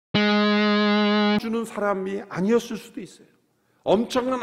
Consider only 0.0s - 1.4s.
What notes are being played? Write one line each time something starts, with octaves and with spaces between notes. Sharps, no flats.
G#3